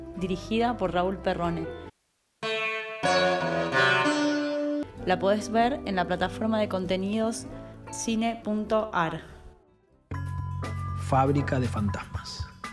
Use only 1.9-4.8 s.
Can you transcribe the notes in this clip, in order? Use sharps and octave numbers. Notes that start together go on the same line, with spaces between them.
A3
F2 C#5
E2
C3 F#3
D4